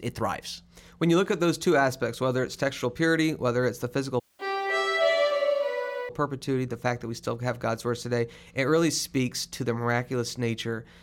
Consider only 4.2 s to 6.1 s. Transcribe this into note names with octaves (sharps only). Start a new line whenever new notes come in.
G4
E5
D5
C#5
B4